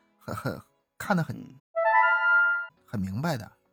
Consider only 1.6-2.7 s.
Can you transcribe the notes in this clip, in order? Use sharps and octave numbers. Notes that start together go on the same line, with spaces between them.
E5
A5
B5
F6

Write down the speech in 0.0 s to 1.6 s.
很很看得很嗯，